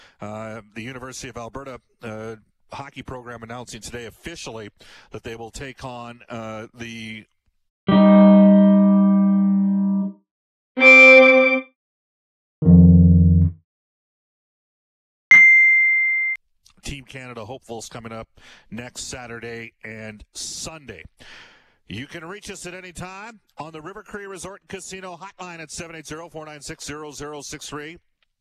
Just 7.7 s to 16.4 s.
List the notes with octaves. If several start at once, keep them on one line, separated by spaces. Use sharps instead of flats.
G3 D#4
C4 C5 D6
F2 D#3
C7